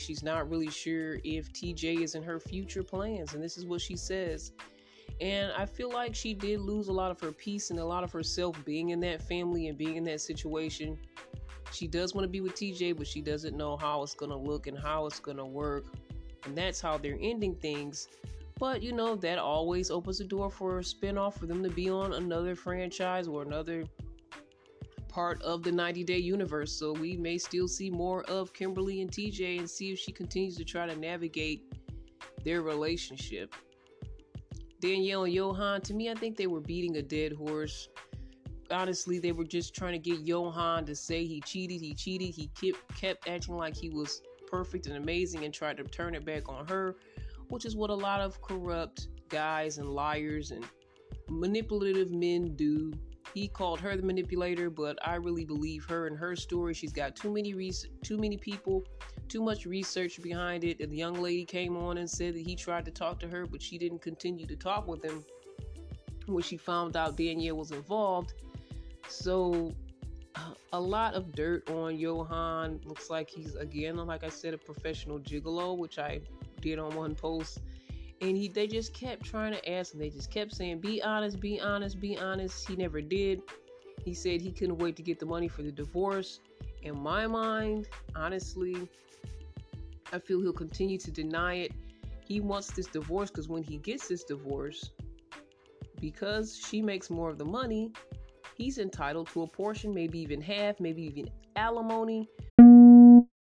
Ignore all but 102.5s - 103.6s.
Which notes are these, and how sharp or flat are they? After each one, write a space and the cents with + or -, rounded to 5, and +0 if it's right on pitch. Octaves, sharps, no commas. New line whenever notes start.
B3 -45